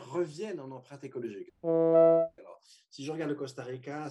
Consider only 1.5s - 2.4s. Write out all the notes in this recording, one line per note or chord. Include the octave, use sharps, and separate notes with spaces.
E3
E5